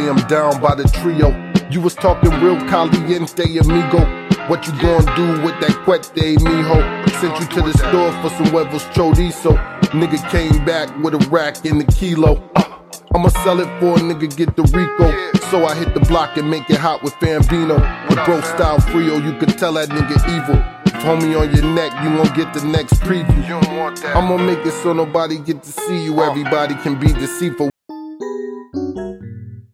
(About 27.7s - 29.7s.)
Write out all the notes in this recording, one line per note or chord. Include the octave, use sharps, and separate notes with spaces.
D#4 A5
B3 G4 G#4 B5 A#6
F#2 C#4 D4 F#4
B1 G3 F#4 A#4 E5 G#6
G2 A#2